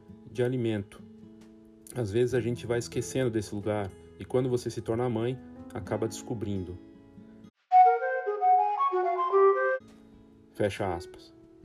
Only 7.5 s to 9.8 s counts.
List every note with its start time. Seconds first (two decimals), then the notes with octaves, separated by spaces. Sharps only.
7.71 F#5
7.85 A#4
8.00 C5
8.26 G#4
8.40 F#5
8.57 G#5
8.78 C#6
8.91 F#4
9.04 F5
9.17 C6
9.31 G4
9.54 C5